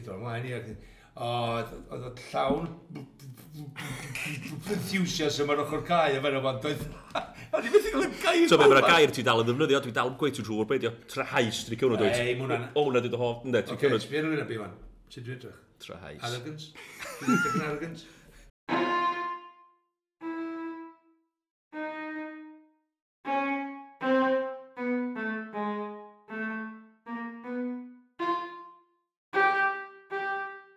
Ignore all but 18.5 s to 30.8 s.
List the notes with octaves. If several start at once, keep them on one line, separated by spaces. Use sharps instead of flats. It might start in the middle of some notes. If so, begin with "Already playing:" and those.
F4
E4
D#4
C#4
C4
B3
A3
G#3
A3
A#3
B3
F4
G4
G4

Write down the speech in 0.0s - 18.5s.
reid o ymlaen i, oedd y llawn enthusias yma'r ochr cae yma'n o'n doedd. Ond i beth i'n gwneud gair. So, mae'r gair ti dal yn ddefnyddio, dwi dal yn gweithio ti'n siŵr beth, trahais, dwi'n cywno dweud. Ei, mwna. O, na dwi'n hoff, ne, dwi'n cywno. Oce, rwy'n abu fan. Ti'n dwi'n edrych? Trahais. Arrogance? Dwi'n arrogance?